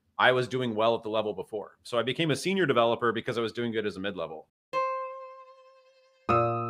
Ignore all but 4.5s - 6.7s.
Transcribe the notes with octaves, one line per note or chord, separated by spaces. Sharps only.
C5
A#2 D#6 E6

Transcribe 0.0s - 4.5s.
I was doing well at the level before. So I became a senior developer because I was doing good as a mid level.